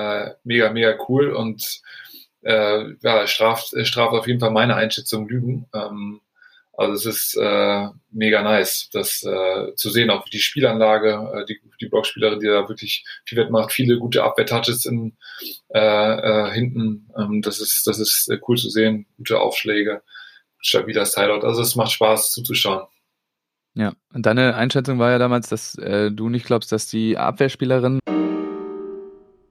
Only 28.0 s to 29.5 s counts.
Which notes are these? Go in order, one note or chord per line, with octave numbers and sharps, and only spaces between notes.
F#3 G3 A3 A#3 D#4